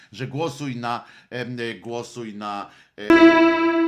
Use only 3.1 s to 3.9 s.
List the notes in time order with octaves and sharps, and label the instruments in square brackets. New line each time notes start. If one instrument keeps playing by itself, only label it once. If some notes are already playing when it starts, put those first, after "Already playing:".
Already playing: [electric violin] E4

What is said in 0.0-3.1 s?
że głosuj na, głosuj na